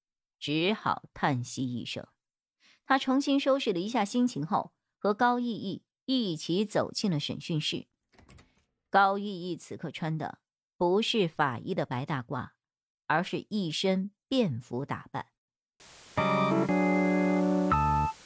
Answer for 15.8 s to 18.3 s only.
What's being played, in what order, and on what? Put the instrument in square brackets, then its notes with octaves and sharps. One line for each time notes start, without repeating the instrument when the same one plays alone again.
[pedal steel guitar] C#3 F#3 G3 [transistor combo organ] D#5 D6
[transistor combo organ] E4 A4
[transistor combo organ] F#3 D4 [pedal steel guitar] G#4
[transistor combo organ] D2 [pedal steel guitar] A5 D#6 E6